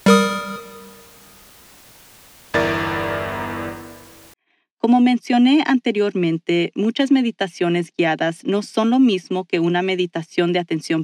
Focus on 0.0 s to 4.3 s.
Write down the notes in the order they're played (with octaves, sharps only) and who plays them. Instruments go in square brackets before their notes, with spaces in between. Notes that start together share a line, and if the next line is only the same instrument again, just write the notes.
[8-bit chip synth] G3 A#4 D#6
[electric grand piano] G1 E2 E4 A#4 D5 A6